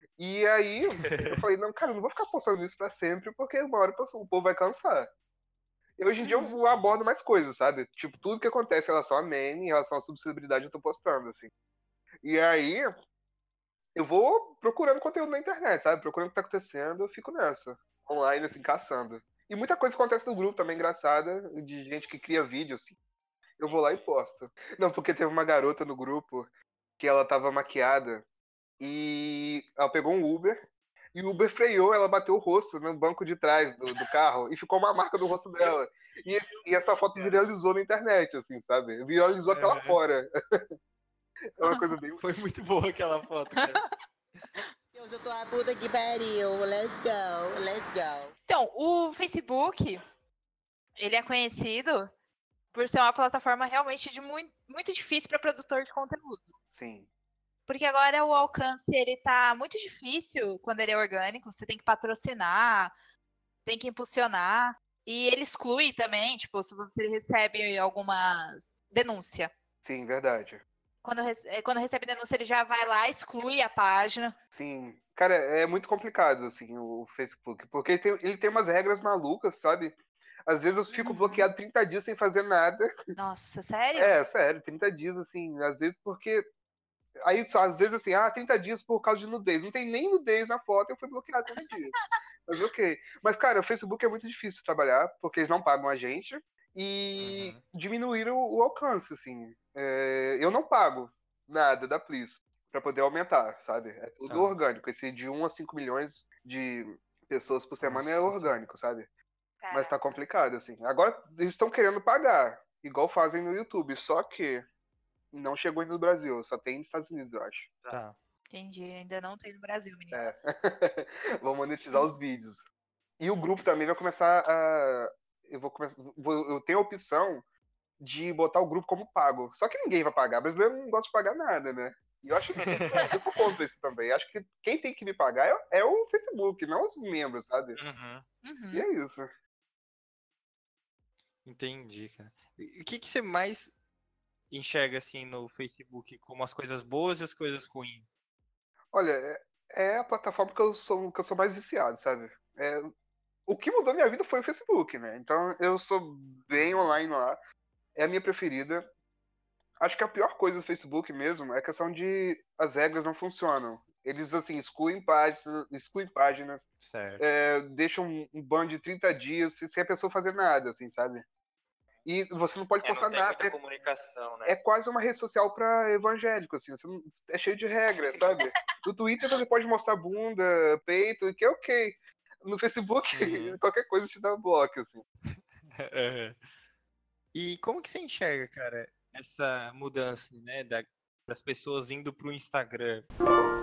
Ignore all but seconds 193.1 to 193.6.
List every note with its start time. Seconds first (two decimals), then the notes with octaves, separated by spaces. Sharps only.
193.20 F4
193.26 D5
193.38 A#4